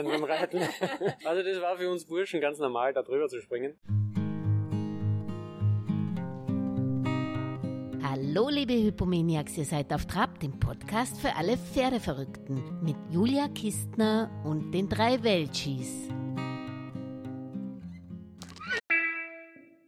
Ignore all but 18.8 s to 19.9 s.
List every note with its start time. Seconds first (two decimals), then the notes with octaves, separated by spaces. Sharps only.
18.90 E4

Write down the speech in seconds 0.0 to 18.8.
beim Reiten. Also das war für uns Burschen ganz normal, da drüber zu springen. Hallo liebe Hypomaniacs, ihr seid auf Trab, dem Podcast für alle Pferdeverrückten mit Julia Kistner und den drei Welchis.